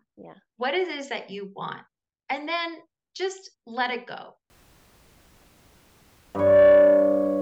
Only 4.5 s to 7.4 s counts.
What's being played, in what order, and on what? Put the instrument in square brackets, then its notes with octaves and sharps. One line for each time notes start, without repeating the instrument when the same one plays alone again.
[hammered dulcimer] G2 C#5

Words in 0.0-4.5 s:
Yeah. What it is that you want. and then just let it go.